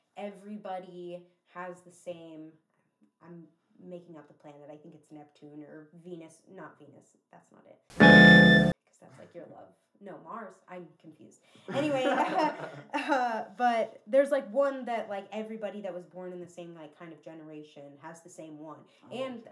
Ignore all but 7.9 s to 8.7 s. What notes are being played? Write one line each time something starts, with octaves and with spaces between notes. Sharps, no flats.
D2 F3 G#3 A3 B3 G#5 A6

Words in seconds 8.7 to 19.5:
because that's like your love no mars i'm confused anyway uh, but there's like one that like everybody that was born in the same like kind of generation has the same one Oh, and okay.